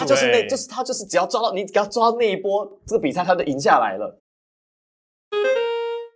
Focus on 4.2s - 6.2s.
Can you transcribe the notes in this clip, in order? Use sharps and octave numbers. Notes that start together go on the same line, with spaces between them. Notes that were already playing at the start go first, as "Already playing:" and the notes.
G#4
C5
A#4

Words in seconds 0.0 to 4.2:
他就是那，就是他就是只要抓到你，只要抓到那一波，这个比赛他就赢下来了。